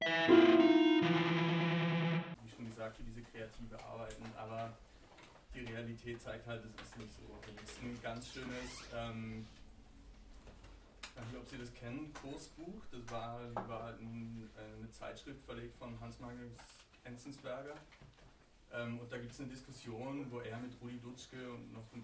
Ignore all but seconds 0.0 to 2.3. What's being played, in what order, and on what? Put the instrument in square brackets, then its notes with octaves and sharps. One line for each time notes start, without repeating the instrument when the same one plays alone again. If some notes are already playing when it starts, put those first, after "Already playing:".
[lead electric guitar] B4 E5
[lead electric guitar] A#3 C4 [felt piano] E4 F4
[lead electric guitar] D#4
E3 F3